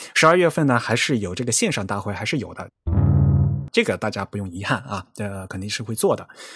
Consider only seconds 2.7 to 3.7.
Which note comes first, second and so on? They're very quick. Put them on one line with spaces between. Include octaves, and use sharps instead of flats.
E2 G2 C#3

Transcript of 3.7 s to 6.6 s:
这个大家不用遗憾啊，呃，肯定是会做的。